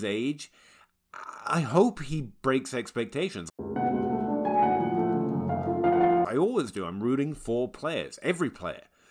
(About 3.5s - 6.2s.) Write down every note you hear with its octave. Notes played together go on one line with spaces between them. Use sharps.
C#2
B2 F#5
C#2
A3
D4
F#3 G#5
A2 F#5
F3
A3
C#3
F#2
A3 F5
F4
F3 F5
F#5
F5